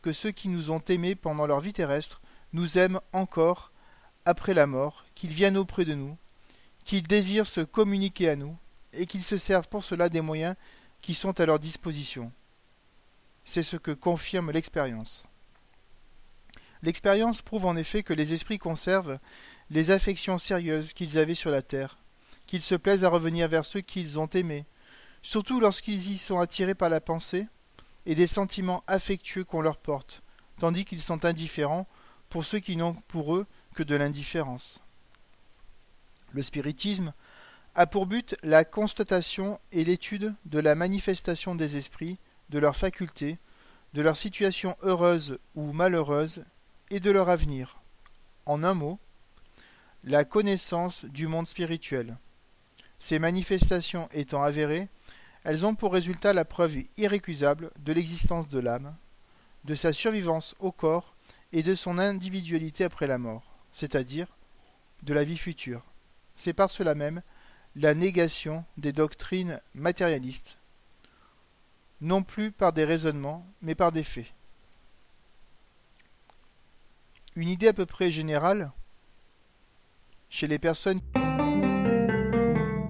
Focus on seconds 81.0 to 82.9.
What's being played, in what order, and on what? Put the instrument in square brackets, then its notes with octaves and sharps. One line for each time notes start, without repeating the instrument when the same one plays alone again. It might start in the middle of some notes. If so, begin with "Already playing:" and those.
Already playing: [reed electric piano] C2
[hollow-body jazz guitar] C4
[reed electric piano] D#3
[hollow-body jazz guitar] D4
[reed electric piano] G3
[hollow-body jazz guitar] C4
[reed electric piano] C3 [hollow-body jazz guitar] A#3
[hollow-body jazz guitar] A3
[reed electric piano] C2
[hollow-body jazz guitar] A#3
[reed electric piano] D#3
[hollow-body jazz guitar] A3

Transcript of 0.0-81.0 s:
que ceux qui nous ont aimés pendant leur vie terrestre nous aiment encore après la mort, qu'ils viennent auprès de nous, qu'ils désirent se communiquer à nous, et qu'ils se servent pour cela des moyens qui sont à leur disposition. C'est ce que confirme l'expérience. L'expérience prouve en effet que les esprits conservent les affections sérieuses qu'ils avaient sur la terre, qu'ils se plaisent à revenir vers ceux qu'ils ont aimés, surtout lorsqu'ils y sont attirés par la pensée et des sentiments affectueux qu'on leur porte, tandis qu'ils sont indifférents pour ceux qui n'ont pour eux que de l'indifférence. Le spiritisme a pour but la constatation et l'étude de la manifestation des esprits, de leurs facultés, de leur situation heureuse ou malheureuse et de leur avenir. En un mot, la connaissance du monde spirituel. Ces manifestations étant avérées, elles ont pour résultat la preuve irrécusable de l'existence de l'âme, de sa survivance au corps et de son individualité après la mort, c'est-à-dire de la vie future. C'est par cela même la négation des doctrines matérialistes, non plus par des raisonnements, mais par des faits. Une idée à peu près générale chez les personnes